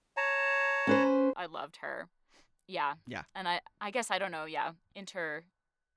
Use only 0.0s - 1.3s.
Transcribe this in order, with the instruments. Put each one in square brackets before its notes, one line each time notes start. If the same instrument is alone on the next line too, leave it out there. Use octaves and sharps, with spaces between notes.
[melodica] C#5 A5 A#5
[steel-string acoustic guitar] C#4 B4 C5